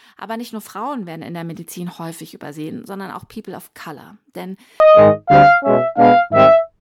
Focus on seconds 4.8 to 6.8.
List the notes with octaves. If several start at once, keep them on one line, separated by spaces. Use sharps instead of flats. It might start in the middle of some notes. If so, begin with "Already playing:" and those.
Already playing: D#5
G#2 D#3 G#3
D2 D3 G3 C4 F5
B2 G#3 C#4 E5
B2 G#3 B3 D4 F5
G#2 D#3 G3 C4 E5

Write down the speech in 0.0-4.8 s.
Aber nicht nur Frauen werden in der Medizin häufig übersehen, sondern auch People of Color. Denn